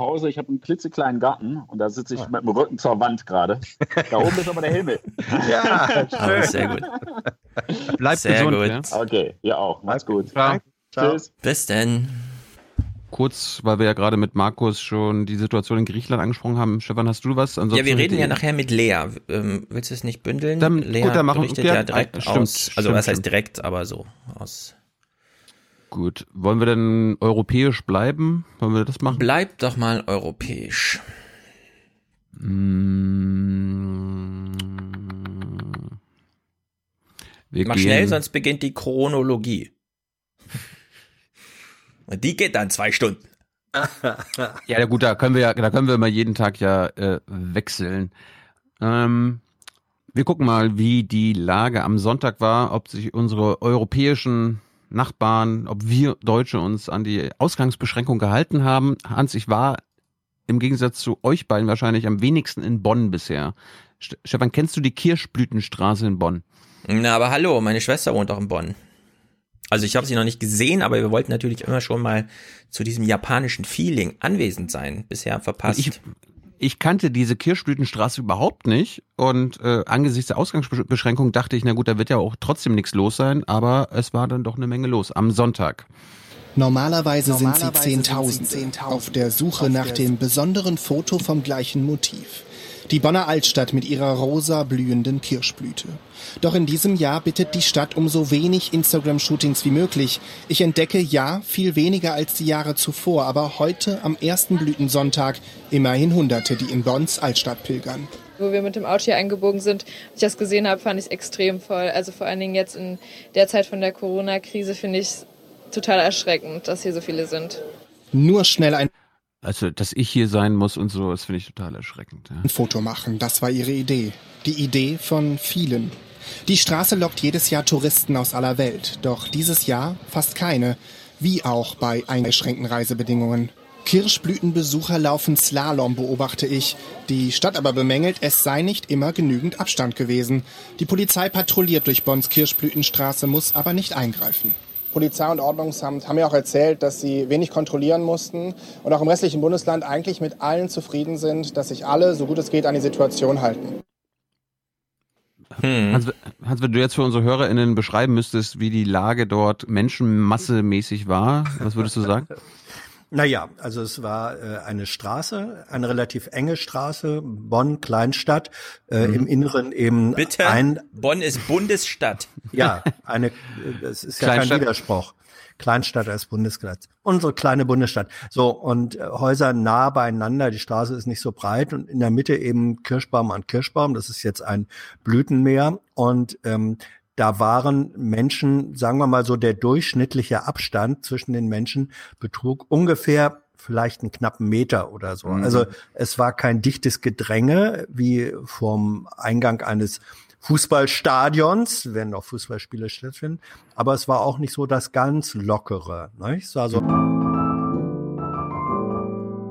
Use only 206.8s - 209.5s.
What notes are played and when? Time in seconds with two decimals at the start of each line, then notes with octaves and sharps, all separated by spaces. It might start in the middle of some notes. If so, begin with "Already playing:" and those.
Already playing: A2 E3 A3 C4
206.89 D6
207.21 D6
207.34 E6
207.45 D6
207.58 D6
207.69 D2 D3 F3 B3
208.18 E6
208.33 D6
208.51 C6
208.66 A2 G3 B3 D6
208.90 D6